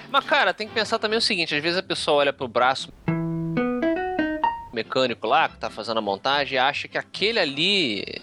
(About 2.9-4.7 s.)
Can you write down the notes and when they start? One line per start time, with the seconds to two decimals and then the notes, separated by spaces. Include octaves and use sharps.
3.08 E3
3.57 B3
3.82 E4
3.96 F#4
4.19 D#4
4.44 A#5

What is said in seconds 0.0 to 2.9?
Mas, cara, tem que pensar também o seguinte: às vezes a pessoa olha pro braço